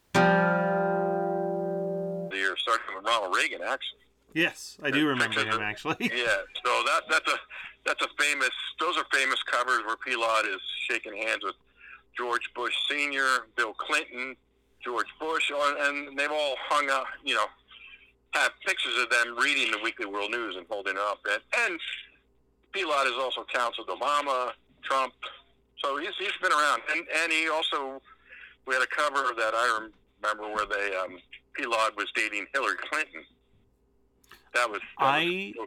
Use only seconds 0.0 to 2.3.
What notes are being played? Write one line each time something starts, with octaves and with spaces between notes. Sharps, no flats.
F3 G3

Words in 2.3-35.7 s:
the years, starting with Ronald Reagan, actually. Yes, I do remember him actually. Yeah, so that that's a that's a famous. Those are famous covers where P-Lod is shaking hands with George Bush Senior, Bill Clinton, George Bush, uh, and they've all hung up. You know, have pictures of them reading the Weekly World News and holding it up. And, and P-Lod has also counseled Obama, Trump. So he's he's been around, and and he also we had a cover that I remember where they um, P-Lod was dating Hillary Clinton. That was, that I- was so